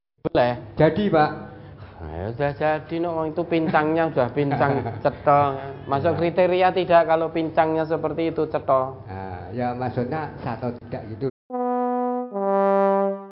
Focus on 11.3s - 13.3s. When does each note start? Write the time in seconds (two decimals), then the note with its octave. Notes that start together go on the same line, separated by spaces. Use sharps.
11.52 B3
12.33 G3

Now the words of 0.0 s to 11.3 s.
boleh. Jadi pak. Nah, ya sudah jadi no, itu pincangnya sudah pincang cetok. Masuk kriteria tidak kalau pincangnya seperti itu cetok. Nah, ya maksudnya satu tidak gitu.